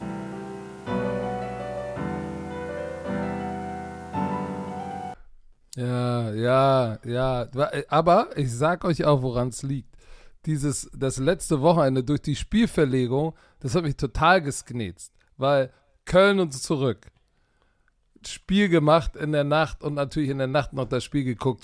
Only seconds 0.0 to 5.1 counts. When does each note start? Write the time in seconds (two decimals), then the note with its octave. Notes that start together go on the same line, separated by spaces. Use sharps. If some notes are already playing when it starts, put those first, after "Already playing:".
Already playing: D2 C3 E3 G3
0.32 G4
0.86 B1 B2 G3 B3 B4
1.04 D5
1.23 F#5
1.42 E5
1.60 D5
1.77 D5
1.96 E2 D3 G3 B3
2.51 B4
2.69 D5
2.77 C5
3.05 E2 C3 G3 B3 D5
3.23 E5
3.40 F#5
4.13 F#2 D3 G3 B3 A5
4.31 B5
4.68 F#5
4.80 G5
4.91 F#5